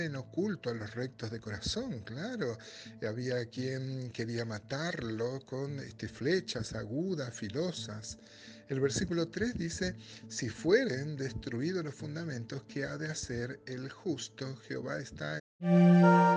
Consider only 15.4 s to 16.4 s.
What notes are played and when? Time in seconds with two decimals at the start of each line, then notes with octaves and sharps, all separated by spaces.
15.60 F3 D5 G5
16.03 A#4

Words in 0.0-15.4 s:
en oculto a los rectos de corazón, claro. Había quien quería matarlo con este, flechas agudas, filosas. El versículo 3 dice, si fueren destruidos los fundamentos, ¿qué ha de hacer el justo? Jehová está